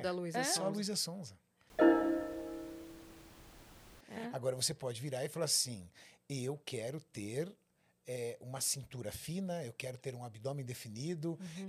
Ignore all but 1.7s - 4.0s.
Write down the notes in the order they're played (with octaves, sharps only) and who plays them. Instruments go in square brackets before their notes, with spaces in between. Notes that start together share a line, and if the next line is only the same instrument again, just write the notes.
[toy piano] D4 E4 A#4 C5 D#5